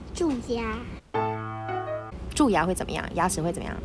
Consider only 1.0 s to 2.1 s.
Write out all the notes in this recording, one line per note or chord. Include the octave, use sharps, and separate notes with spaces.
A2 A4 A5
F#4 F#5
D#5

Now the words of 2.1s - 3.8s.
蛀牙会怎么样？牙齿会怎么样？